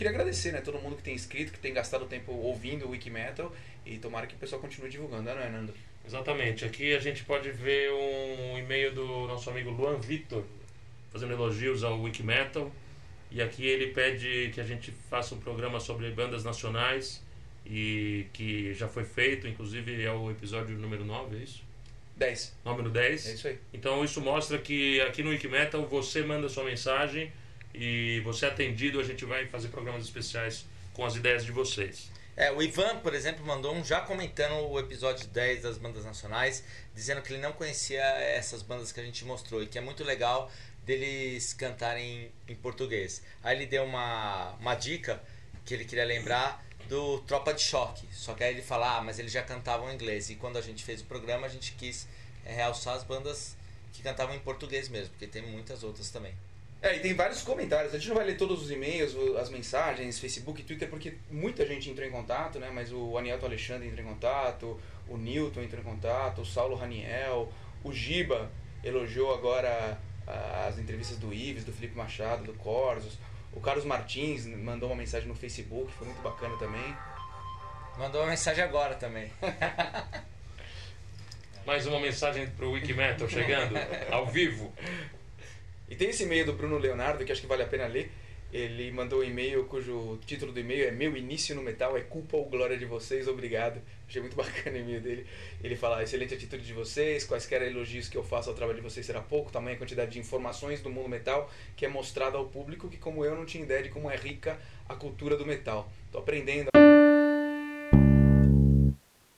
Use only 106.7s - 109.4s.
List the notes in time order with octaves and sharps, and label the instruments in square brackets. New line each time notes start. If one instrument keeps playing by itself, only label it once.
[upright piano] D4
[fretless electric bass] C#2